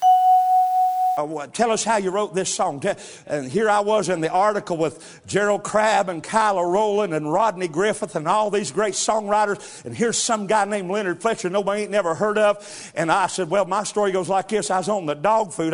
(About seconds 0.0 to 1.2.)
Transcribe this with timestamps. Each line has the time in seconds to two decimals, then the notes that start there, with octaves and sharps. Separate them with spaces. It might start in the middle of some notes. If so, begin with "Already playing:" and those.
0.02 F#5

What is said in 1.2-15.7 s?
I, tell us how you wrote this song." And here I was in the article with Gerald Crabb and Kyla Rowland and Rodney Griffin and all these great songwriters. And here's some guy named Leonard Fletcher nobody ain't never heard of. And I said, "Well, my story goes like this: I was on the dog food